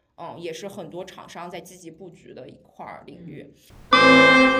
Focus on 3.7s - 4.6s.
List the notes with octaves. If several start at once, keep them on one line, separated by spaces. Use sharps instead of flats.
A1 C4 C#4 B4 C5 D6